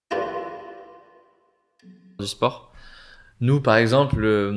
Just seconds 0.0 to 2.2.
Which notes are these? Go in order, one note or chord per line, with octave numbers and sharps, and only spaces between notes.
D4 E4 F4 G4 B4